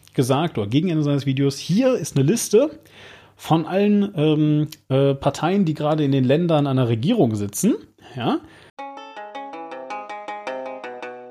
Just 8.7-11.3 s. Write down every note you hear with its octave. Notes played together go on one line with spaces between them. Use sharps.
C#4
A4
G#3
C#4
E3
C3
G#3
G#3
G#3
C3
G#3
B2
B2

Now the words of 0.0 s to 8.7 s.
gesagt, oder gegen Ende seines Videos, hier ist eine Liste von allen ähm, äh, Parteien, die gerade in den Ländern an der Regierung sitzen, ja,